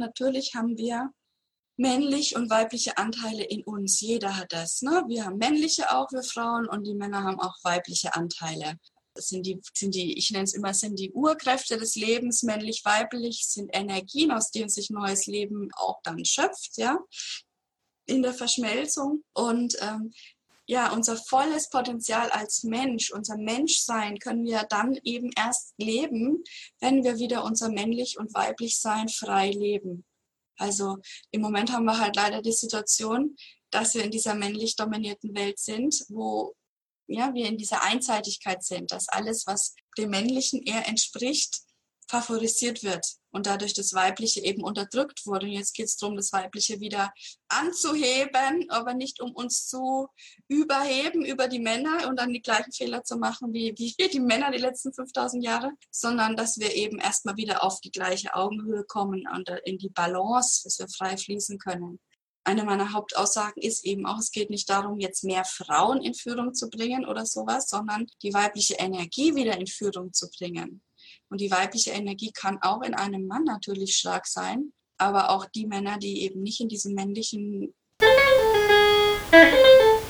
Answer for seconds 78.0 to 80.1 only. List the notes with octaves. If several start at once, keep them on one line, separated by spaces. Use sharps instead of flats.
A4
C5
C#5
C5
A4
G#4
G#4
E4
C#4
C5
C5
A4